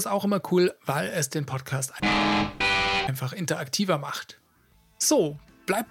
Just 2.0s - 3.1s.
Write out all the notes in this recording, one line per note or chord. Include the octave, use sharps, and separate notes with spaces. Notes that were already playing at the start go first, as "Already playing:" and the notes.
G#2 D3
G4 B4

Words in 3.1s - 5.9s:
einfach interaktiver macht. So, bleibt